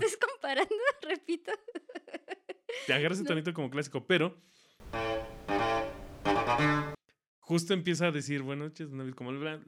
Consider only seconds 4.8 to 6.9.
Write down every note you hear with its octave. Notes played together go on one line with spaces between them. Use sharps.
A2
G2
A2
G2
A2
A#2
D3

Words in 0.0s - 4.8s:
estés comparando, repito. Te agarra ese No. tonito como clásico, pero